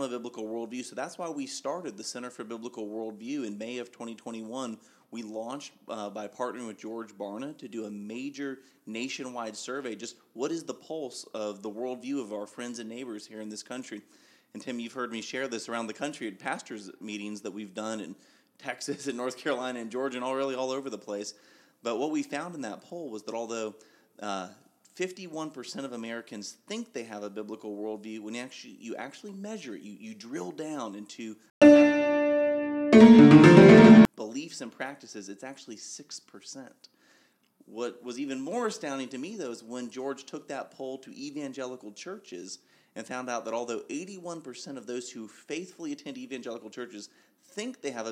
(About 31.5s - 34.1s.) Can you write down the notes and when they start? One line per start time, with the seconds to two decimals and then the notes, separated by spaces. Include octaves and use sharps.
31.62 D4
32.93 A3
33.00 A#3
33.18 D3
33.31 D#3
33.44 F3
33.57 G3
33.69 A3
33.78 A#3
33.84 A3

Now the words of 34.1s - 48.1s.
beliefs and practices, it's actually 6%. What was even more astounding to me, though, is when George took that poll to evangelical churches and found out that although 81% of those who faithfully attend evangelical churches think they have a